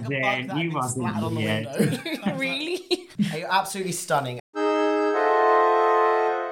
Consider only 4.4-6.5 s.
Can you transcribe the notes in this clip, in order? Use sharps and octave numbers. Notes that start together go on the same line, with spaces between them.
D#4 G#4 E6 G6
F4 A4 C5 D#5 E5 F#5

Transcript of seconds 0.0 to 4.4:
like a bug wasn't, that you had been wasn't splattered on the weird. really? You're absolutely stunning,